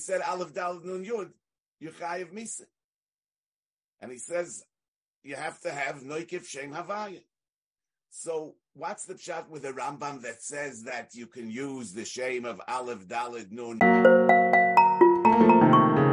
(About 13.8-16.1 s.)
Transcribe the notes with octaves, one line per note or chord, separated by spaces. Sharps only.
F#3 A#3 F5
C5
F5
F5
A#5
F4
A3 A#5
A#3
F3 A3
A#5
C3 D#3
C#6
C#3